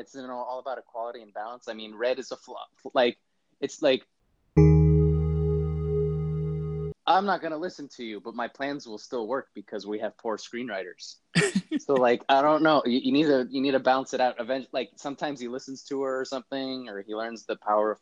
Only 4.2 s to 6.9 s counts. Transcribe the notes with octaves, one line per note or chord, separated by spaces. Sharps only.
D#2 D#3 G#4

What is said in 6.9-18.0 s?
I'm not going to listen to you, but my plans will still work because we have poor screenwriters. so like I don't know. You, you, need to you need to balance it out. Eventually, like sometimes he listens to her or something, or he learns the power of